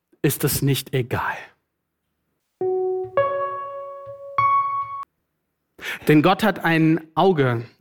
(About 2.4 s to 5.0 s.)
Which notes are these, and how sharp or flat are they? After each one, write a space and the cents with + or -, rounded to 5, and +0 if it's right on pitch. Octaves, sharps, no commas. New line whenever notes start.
F#4 +10
C#5 +10
C#6 +5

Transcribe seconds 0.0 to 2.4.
ist es nicht egal.